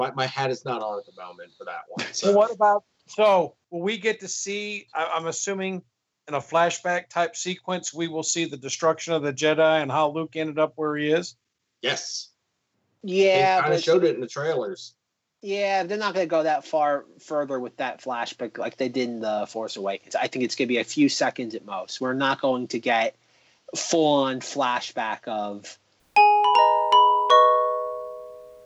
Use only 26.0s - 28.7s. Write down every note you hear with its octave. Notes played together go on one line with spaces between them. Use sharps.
G#4 G#5
B5
B4 D#5 A#5
G#4 B5
B4 D#5 C#6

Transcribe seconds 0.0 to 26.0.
My, my hat is not on at the moment for that one. So what about so will we get to see? I, I'm assuming in a flashback type sequence, we will see the destruction of the Jedi and how Luke ended up where he is. yes, yeah, they kind of showed it in the trailers. Yeah, they're not going to go that far further with that flashback like they did in the Force Awakens. I think it's going to be a few seconds at most. We're not going to get full on flashback of